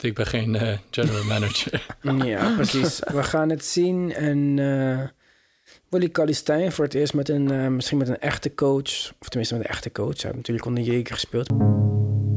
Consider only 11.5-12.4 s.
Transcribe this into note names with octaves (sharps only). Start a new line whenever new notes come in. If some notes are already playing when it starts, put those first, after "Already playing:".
Already playing: A2 C#3
G#2